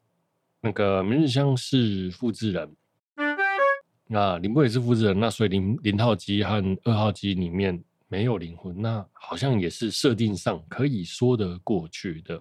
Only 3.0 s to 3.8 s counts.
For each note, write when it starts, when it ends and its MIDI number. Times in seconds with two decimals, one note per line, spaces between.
3.19 3.31 62
3.39 3.55 67
3.59 3.72 73